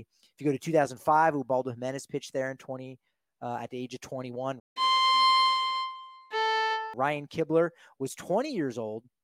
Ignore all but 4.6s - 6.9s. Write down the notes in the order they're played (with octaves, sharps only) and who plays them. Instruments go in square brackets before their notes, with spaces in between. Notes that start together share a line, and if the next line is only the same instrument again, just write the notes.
[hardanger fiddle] C6
A4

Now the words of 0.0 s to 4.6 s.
If you go to 2005, Ubaldo Jimenez pitched there in 20 uh, at the age of 21.